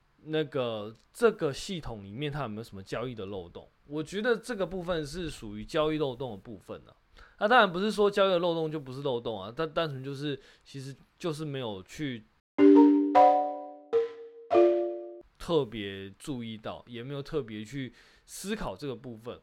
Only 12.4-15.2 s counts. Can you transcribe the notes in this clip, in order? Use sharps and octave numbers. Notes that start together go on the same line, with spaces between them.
D4 G4
D4 A#4 A#5
C5 D5 D#5 F#5 B5
A#4
F4 A4 D5 E5 F5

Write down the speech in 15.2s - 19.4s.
特别注意到，也没有特别去思考这个部分。